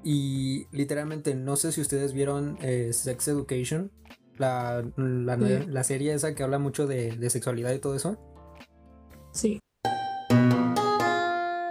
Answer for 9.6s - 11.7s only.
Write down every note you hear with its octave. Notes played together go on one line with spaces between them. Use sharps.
G5
B2
F2
G#4
F4